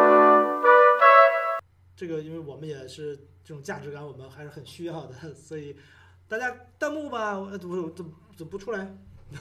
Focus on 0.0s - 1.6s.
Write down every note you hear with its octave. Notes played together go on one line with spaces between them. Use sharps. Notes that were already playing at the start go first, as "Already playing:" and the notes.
Already playing: A3 D4 F#4 B4 D5
B4 D5
C#5 E5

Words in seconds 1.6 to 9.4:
这个，因为我们也是这种价值感，我们还是很需要的。所以，大家弹幕吧，我怎么怎么怎么不出来？